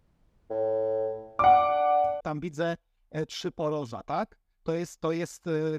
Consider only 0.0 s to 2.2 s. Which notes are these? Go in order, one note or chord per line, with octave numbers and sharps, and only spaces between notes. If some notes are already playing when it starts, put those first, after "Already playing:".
A2
D4 F#5 D6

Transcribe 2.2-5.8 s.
tam widzę e, trzy poroża, tak? To jest, to jest e,